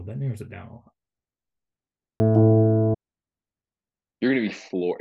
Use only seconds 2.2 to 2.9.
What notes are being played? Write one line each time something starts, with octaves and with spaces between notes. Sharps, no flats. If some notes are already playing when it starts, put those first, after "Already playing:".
Already playing: A2
A2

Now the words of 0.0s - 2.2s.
That narrows it down a lot.